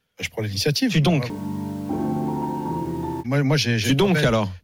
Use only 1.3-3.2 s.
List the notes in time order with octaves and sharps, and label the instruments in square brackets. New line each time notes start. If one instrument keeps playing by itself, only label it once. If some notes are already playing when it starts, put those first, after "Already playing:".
Already playing: [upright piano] G2 D3 A3 A#5
D2 D3 F3 A3 C4 G5
A#5
A5
A#5
E2 C3 F3 A#5
A5